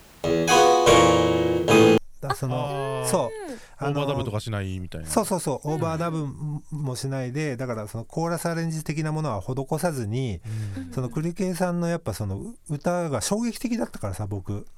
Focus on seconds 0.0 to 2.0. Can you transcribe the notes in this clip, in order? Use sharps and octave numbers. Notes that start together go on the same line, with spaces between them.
E2
B3 F4 F#4 G#4 F#5 G#5
F2 A#2 E3 F4 A#4 C#6
A#1 A2 E3 D#6